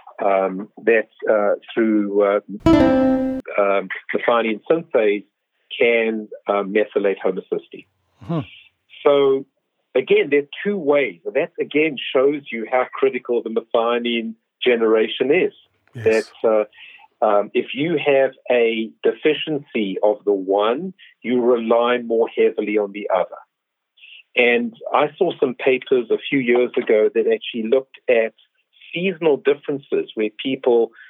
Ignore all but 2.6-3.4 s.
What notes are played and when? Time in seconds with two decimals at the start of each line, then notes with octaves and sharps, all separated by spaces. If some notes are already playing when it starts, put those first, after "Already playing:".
2.66 E4
2.73 D4
2.80 C4